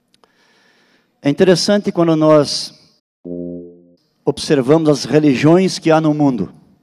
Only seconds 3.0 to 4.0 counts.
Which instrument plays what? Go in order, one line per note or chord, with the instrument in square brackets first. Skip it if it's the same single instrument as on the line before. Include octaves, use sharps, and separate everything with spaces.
[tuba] F2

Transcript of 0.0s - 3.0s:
É interessante quando nós